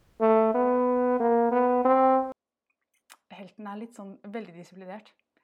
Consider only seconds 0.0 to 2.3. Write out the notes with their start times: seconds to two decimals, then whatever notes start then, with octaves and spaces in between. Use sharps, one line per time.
0.21 A3
0.54 B3
1.20 A#3
1.51 B3
1.85 C4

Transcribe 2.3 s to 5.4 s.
Helten er litt sånn veldig disiplinert.